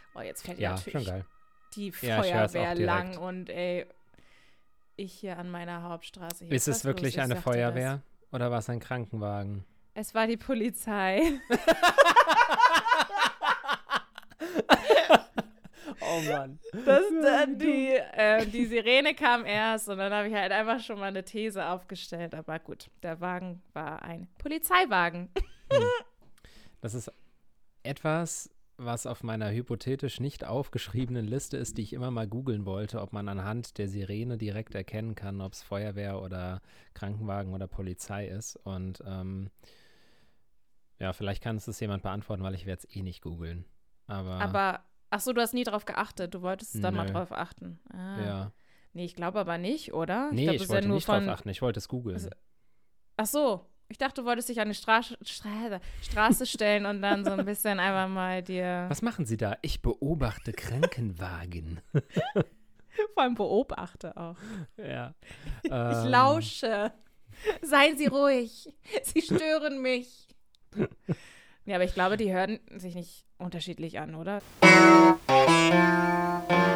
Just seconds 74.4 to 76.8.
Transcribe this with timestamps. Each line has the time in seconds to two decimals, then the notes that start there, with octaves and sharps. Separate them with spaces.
74.62 E2 F#3 E4
75.29 C3
75.47 E3 E4
75.71 F3
76.50 F#2 F3